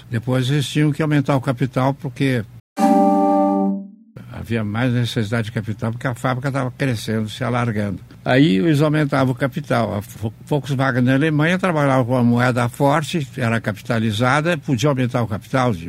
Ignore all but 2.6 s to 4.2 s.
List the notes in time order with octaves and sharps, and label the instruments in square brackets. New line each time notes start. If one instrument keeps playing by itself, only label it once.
[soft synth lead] G3 [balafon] A3 A#3 C#4 [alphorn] D4 [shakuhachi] G5